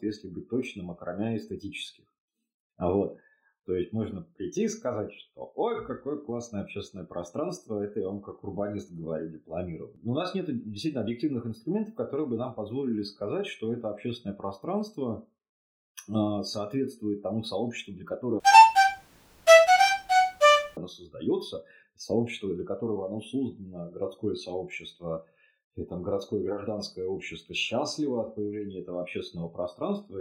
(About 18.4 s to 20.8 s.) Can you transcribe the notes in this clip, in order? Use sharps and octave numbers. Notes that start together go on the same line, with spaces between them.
G5
A5
G5
E5
F#5
G5
F#5
D5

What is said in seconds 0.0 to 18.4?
если быть точным, окромя эстетических. А вот. То есть можно прийти и сказать, что ой, какое классное общественное пространство, это я вам как урбанист говорю, дипломированный. Но у нас нет действительно объективных инструментов, которые бы нам позволили сказать, что это общественное пространство а, соответствует тому сообществу, для которого